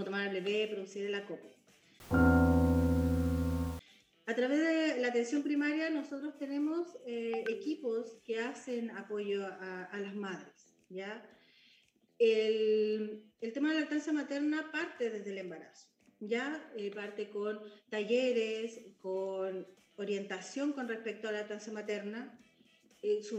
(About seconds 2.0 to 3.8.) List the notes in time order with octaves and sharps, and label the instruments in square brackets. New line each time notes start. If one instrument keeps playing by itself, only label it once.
[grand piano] E2 C4 D4 F#5 F6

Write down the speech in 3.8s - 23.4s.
A través de la atención primaria nosotros tenemos eh, equipos que hacen apoyo a, las madres. ¿ya? El, el, tema de la lactancia materna parte desde el embarazo. Ya eh, parte con talleres, con orientación con respecto a la lactancia materna, eh, sus